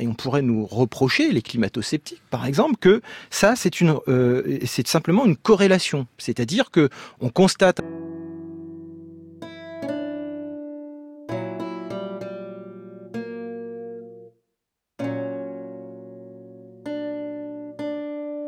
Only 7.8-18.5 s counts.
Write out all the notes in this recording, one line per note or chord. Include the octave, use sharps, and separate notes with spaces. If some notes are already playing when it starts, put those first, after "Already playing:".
Already playing: F#2 E3
E4
C#4
D4
A#2 F#3 E4
E4
G3
G3
A#3
A#2 F#3 C#4
D4
D4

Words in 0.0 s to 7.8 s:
et on pourrait nous reprocher, les climato-sceptiques par exemple, que ça c'est une, euh, c'est simplement une corrélation. C'est-à-dire que on constate